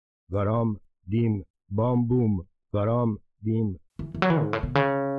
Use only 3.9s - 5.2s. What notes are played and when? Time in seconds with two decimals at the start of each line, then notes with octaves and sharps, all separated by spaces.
3.99 E3
4.15 E3
4.22 F#3
4.30 E3
4.42 G#2
4.53 A2
4.63 B2
4.75 C#3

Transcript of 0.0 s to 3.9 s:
گارام دیم بامبوم گارام دیم